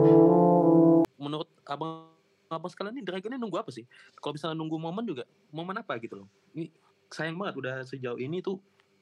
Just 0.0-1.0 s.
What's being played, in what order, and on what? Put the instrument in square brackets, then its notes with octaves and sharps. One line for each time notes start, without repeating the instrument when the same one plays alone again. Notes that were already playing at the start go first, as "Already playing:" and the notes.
Already playing: [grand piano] D3 [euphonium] E3
[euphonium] F3
E3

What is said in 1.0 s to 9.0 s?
menurut abang abang sekalian ini Dragonnya nunggu apa sih? Kalau misalnya nunggu momen juga momen apa gitu loh? Ini sayang banget udah sejauh ini tuh